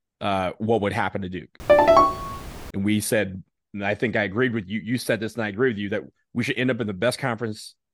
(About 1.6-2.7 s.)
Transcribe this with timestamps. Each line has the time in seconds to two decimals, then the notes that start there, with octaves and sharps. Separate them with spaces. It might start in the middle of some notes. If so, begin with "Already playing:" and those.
1.70 D5
1.79 A5
1.88 E5
1.97 C#6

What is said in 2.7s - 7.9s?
And we said, and I think I agreed with you. You said this, and I agree with you that we should end up in the best conference